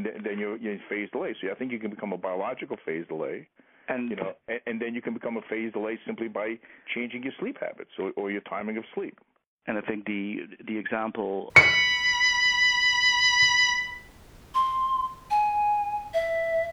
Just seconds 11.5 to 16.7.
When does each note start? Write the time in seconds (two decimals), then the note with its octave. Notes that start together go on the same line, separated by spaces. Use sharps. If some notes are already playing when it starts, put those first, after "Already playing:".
11.56 B5 C#7
14.55 C6
15.30 G#5
16.14 E5